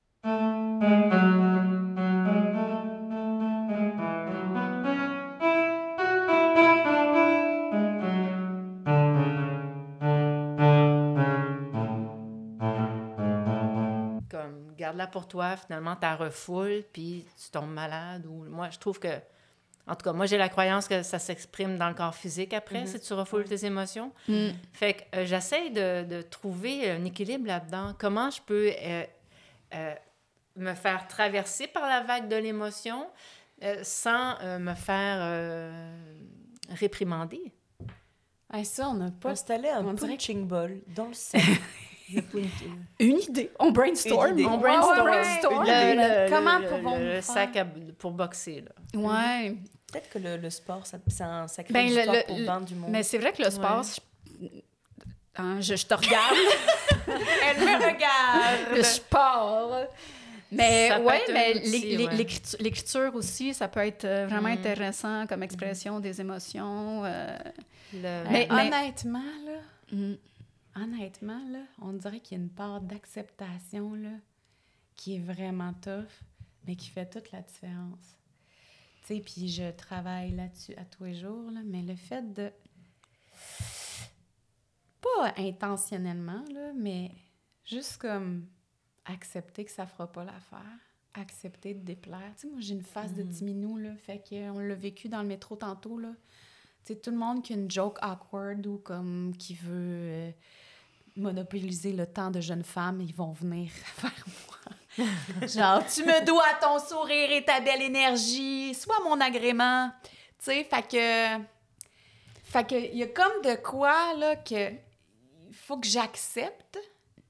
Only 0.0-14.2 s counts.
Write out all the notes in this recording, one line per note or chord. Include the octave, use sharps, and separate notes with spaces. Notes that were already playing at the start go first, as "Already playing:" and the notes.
A3
G#3
F#3
F#3
F#3
G#3
A3
A3
A3
G#3
E3
F#3
B3
C#4
E4
F#4
E4
E4
D4
E4
G#3
F#3
D3
C#3
D3
D3
C#3
A2
A2
G#2
A2
A2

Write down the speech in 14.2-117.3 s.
comme garde-la pour toi, finalement tu refoules puis tu tombes malade ou moi je trouve que en tout cas, moi j'ai la croyance que ça s'exprime dans le corps physique après si tu refoules tes émotions. Mm. Fait que euh, j'essaie de, de trouver un équilibre là-dedans. Comment je peux euh, euh, me faire traverser par la vague de l'émotion euh, sans euh, me faire euh, réprimander? Hey, ça, on n'a pas... Installer un dirait punching ball dans le sein. Une idée. On brainstorm. Idée. On brainstorm. Le- le- Comment le- pouvons-nous le sac à- pour boxer, là. Ouais. Peut-être que le, le sport, ça, ça, ça crée Ben, du le- sport le- pour le- vendre du monde. Mais c'est vrai que le sport, je, hein, je, je te regarde. Elle me regarde. le sport. Mais un mais ouais. l'écriture, aussi, ça peut être euh, vraiment Mm. intéressant comme expression des émotions. euh. Le- Mais- honnêtement, là, Mm. honnêtement, là, on dirait qu'il y a une part d'acceptation, là, qui est vraiment tough, mais qui fait toute la différence. Sais, puis je travaille là-dessus à tous les jours, là, mais le fait de... Pas intentionnellement, là, mais juste comme accepter que ça fera pas l'affaire, accepter de déplaire. Tu sais, moi, j'ai une face de petit minou, là, fait qu'on l'a vécu dans le métro tantôt, là. Tu sais, tout le monde qui a une joke awkward ou comme qui veut euh, monopoliser le temps de jeune femme, ils vont venir vers moi. Genre, tu me dois ton sourire et ta belle énergie, sois mon agrément. Tu sais, fait que. Fait que, il y a comme de quoi, là, que. Il faut que j'accepte